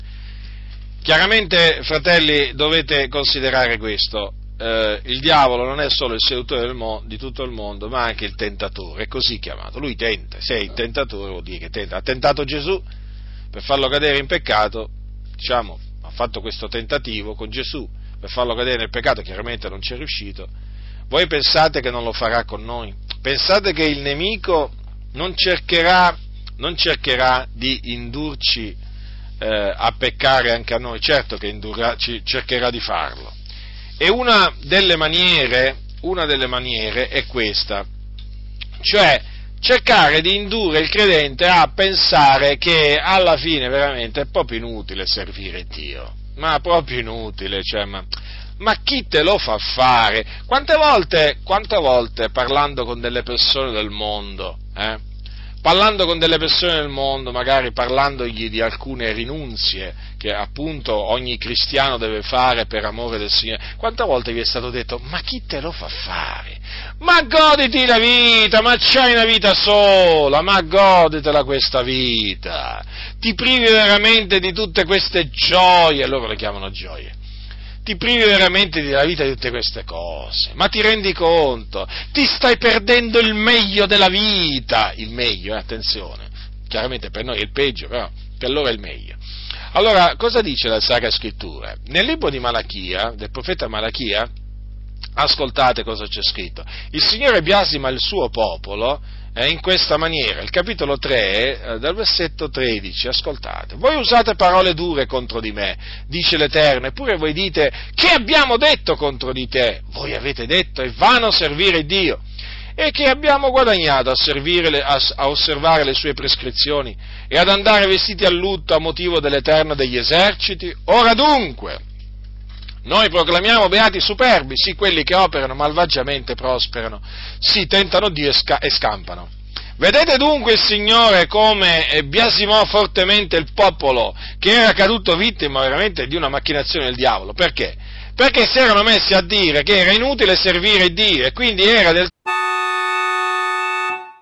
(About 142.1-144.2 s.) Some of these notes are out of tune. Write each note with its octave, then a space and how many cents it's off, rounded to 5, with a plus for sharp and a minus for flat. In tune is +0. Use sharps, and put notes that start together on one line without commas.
F#4 +0 A5 +0 D#6 +0